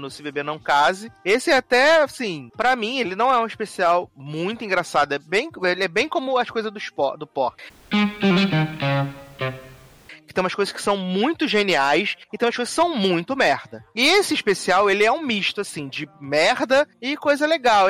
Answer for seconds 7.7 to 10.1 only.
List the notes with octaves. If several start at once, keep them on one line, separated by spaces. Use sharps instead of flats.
G#3
G3
F3
G3
D#3
C#3
C3